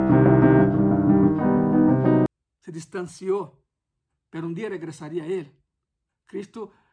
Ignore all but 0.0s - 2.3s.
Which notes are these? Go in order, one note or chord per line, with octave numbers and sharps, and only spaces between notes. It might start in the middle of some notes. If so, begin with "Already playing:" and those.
Already playing: C2
C3 D#3
C2
C3 D#3
G2
D#3 G3
G2
D#3 G3
D#3
G3 B3 D#4
D#3
G3 B3 D#4
C3
F#3 B3 D#4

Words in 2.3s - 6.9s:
Se distanciou. Pero um dia regressaria a ele. Cristo